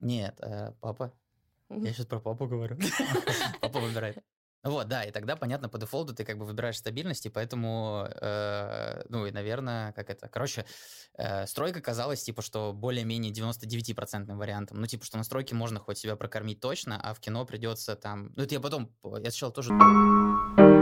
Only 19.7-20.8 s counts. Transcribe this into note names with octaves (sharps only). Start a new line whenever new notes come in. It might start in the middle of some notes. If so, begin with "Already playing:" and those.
Already playing: G#2
C#6 E6
D#3 G3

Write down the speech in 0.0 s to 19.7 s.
Нет, э, папа. Я сейчас про папу говорю. Папа выбирает. Вот, да, и тогда, понятно, по дефолту ты как бы выбираешь стабильность, и поэтому, э, ну и, наверное, как это, короче, э, стройка казалась, типа, что более-менее 99% вариантом, ну, типа, что на стройке можно хоть себя прокормить точно, а в кино придется там, ну, это я потом, я сначала тоже